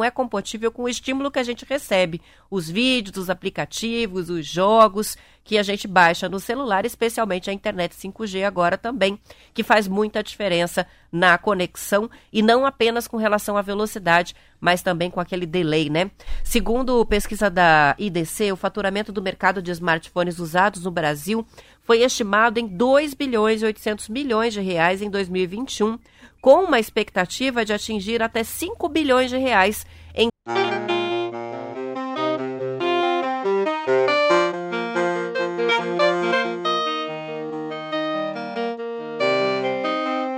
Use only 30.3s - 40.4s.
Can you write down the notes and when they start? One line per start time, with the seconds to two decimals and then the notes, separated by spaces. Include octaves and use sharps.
30.46 A#2
30.56 G4
30.63 F4
30.66 G#3
30.71 G4
30.88 A#2 F4
31.09 A#2
31.30 A#2
31.52 C3
31.74 C3
31.95 C4
32.16 C3 D#4
32.38 C3
32.59 C3
32.80 C3 F4
33.01 C4
33.23 C4
33.44 G3
33.65 D#4
33.87 C3
34.08 D4 D5
34.29 F3
34.51 F3
34.72 A#3
34.94 F3
35.15 A#3
35.36 F3 C5
35.58 A#3
35.69 A#4
35.79 F3
36.00 F3 D5
36.22 A#3
36.32 C5
36.43 F3
36.64 A#3 D#5
36.86 D#4
37.07 D#3
37.28 A#3
37.50 D#3
37.70 D#4
37.92 D#3 D#5
38.13 G3
38.35 A#3
38.56 A#3
38.78 A#3
38.99 D#3
39.21 C3 D5
39.41 G3
39.62 C4
39.85 D#4
40.05 C4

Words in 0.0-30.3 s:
é compatível com o estímulo que a gente recebe. Os vídeos, os aplicativos, os jogos que a gente baixa no celular, especialmente a internet 5G agora também, que faz muita diferença na conexão e não apenas com relação à velocidade, mas também com aquele delay, né? Segundo pesquisa da IDC, o faturamento do mercado de smartphones usados no Brasil foi estimado em 2 bilhões e 800 milhões de reais em 2021, com uma expectativa de atingir até 5 bilhões de reais em